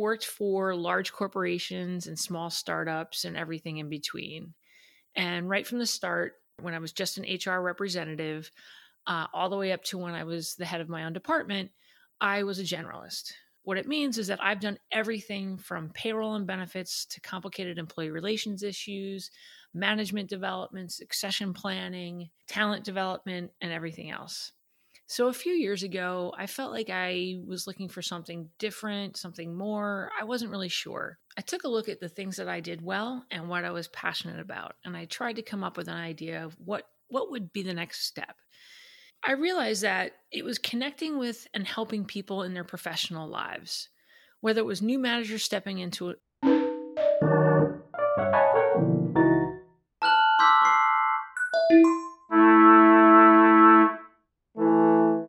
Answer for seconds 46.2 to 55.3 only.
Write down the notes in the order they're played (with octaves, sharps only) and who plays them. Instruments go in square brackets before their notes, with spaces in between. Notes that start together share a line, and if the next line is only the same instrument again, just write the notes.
[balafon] C#4 D#4 B4
D5 D#5
[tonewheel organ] D#3 F#3 D4
[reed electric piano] D5 F5
G2 C#5 E5 F#5
C#5 D#5 F#5 G#5 A5 B5
A4 A#4 C#5 F#5 G5
B2 D3 E3 F3 A#3
C#2 E3 D#4 F#4 A#5 A6
[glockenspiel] A5 F6 F#6 F#7
C6 D6 E6 G6 B6
C#6 C7
[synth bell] F#6
E5
E4
C6
[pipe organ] A3 E4
[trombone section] E3 A3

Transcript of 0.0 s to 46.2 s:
worked for large corporations and small startups and everything in between. And right from the start, when I was just an HR representative, uh, all the way up to when I was the head of my own department, I was a generalist. What it means is that I've done everything from payroll and benefits to complicated employee relations issues, management development, succession planning, talent development, and everything else. So a few years ago, I felt like I was looking for something different, something more. I wasn't really sure. I took a look at the things that I did well and what I was passionate about, and I tried to come up with an idea of what what would be the next step. I realized that it was connecting with and helping people in their professional lives. Whether it was new managers stepping into,